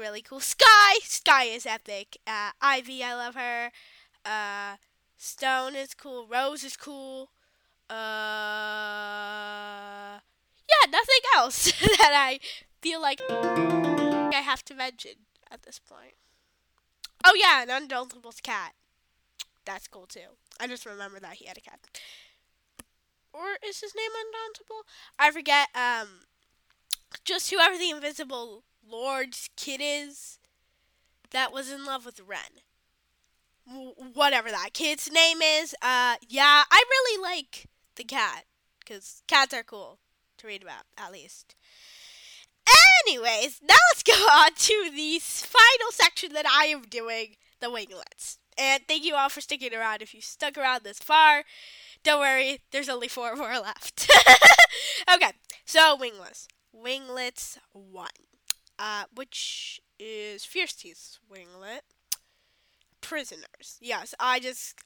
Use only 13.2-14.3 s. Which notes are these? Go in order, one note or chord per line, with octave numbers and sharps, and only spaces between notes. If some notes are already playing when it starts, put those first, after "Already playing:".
Already playing: C5
A#3
F4
E3
F4
D4
D4
G3